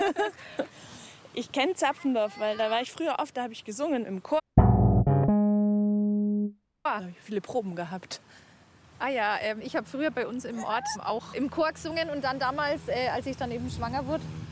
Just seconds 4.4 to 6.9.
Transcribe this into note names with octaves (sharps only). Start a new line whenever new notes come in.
A#1 G2 B2
G2 C#3
G#3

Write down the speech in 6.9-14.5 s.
Da habe ich viele Proben gehabt. Ah ja, ähm, ich habe früher bei uns im Ort auch im Chor gesungen und dann damals, äh, als ich dann eben schwanger wurde,